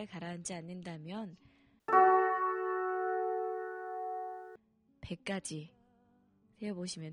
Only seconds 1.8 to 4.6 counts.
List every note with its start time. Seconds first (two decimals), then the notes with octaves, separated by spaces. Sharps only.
1.88 F#4 A4